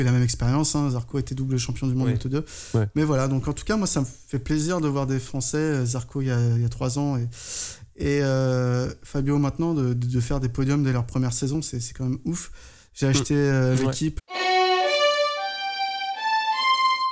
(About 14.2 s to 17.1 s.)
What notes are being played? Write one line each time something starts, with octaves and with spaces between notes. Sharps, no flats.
F#4
D5
G5
A5
C6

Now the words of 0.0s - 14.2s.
la même expérience. Hein. Zarco était double champion du monde Moto 2. Mais voilà, donc en tout cas, moi, ça me fait plaisir de voir des Français. Zarco il y a, trois ans et, et euh, Fabio maintenant de, de, faire des podiums dès leur première saison, c'est, c'est quand même ouf. J'ai mm. acheté l'équipe.